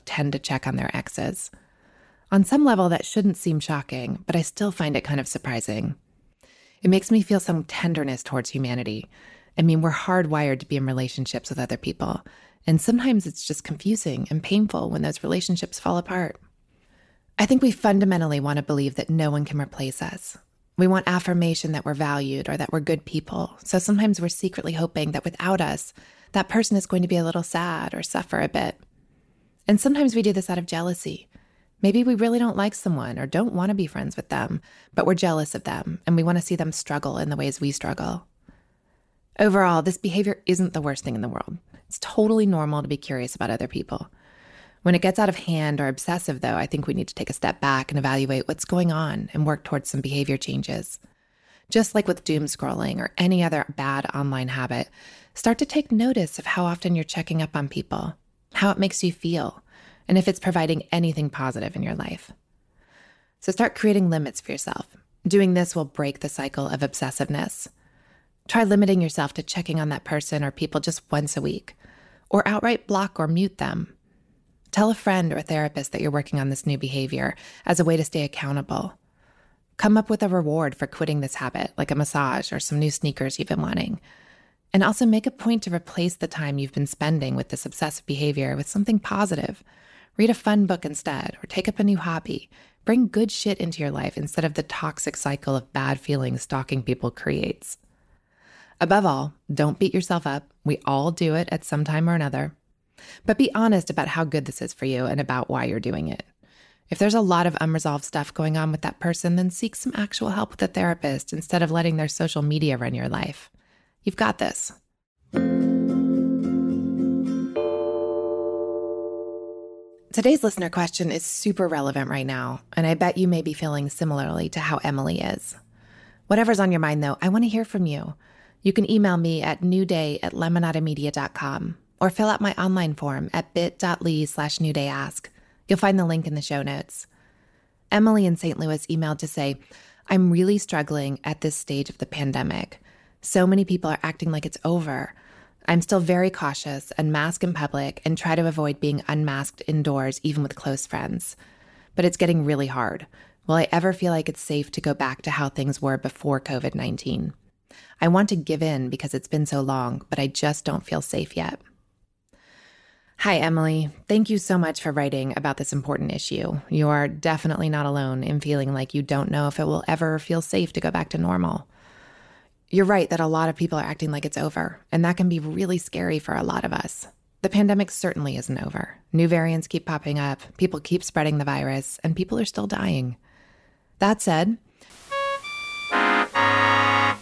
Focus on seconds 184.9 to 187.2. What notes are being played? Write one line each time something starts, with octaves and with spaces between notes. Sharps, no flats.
C#5
D6
G#3 B3 C4 D4 D#4 F4
G#2 B3 C#4 G#4 C#5 A#5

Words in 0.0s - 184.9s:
tend to check on their exes. On some level, that shouldn't seem shocking, but I still find it kind of surprising. It makes me feel some tenderness towards humanity. I mean, we're hardwired to be in relationships with other people, and sometimes it's just confusing and painful when those relationships fall apart. I think we fundamentally want to believe that no one can replace us. We want affirmation that we're valued or that we're good people. So sometimes we're secretly hoping that without us, that person is going to be a little sad or suffer a bit. And sometimes we do this out of jealousy. Maybe we really don't like someone or don't want to be friends with them, but we're jealous of them and we want to see them struggle in the ways we struggle. Overall, this behavior isn't the worst thing in the world. It's totally normal to be curious about other people. When it gets out of hand or obsessive, though, I think we need to take a step back and evaluate what's going on and work towards some behavior changes. Just like with doom scrolling or any other bad online habit, start to take notice of how often you're checking up on people, how it makes you feel, and if it's providing anything positive in your life. So start creating limits for yourself. Doing this will break the cycle of obsessiveness. Try limiting yourself to checking on that person or people just once a week, or outright block or mute them. Tell a friend or therapist that you're working on this new behavior as a way to stay accountable. Come up with a reward for quitting this habit, like a massage or some new sneakers you've been wanting. And also make a point to replace the time you've been spending with this obsessive behavior with something positive Read a fun book instead, or take up a new hobby. Bring good shit into your life instead of the toxic cycle of bad feelings stalking people creates. Above all, don't beat yourself up. We all do it at some time or another. But be honest about how good this is for you and about why you're doing it. If there's a lot of unresolved stuff going on with that person, then seek some actual help with a therapist instead of letting their social media run your life. You've got this. Today's listener question is super relevant right now, and I bet you may be feeling similarly to how Emily is. Whatever's on your mind, though, I want to hear from you. You can email me at newday at lemonadamedia.com or fill out my online form at bit.ly slash newdayask. You'll find the link in the show notes. Emily in St. Louis emailed to say, I'm really struggling at this stage of the pandemic. So many people are acting like it's over. I'm still very cautious and mask in public and try to avoid being unmasked indoors, even with close friends. But it's getting really hard. Will I ever feel like it's safe to go back to how things were before COVID 19? I want to give in because it's been so long, but I just don't feel safe yet. Hi, Emily. Thank you so much for writing about this important issue. You are definitely not alone in feeling like you don't know if it will ever feel safe to go back to normal. You're right that a lot of people are acting like it's over, and that can be really scary for a lot of us. The pandemic certainly isn't over. New variants keep popping up, people keep spreading the virus, and people are still dying. That said,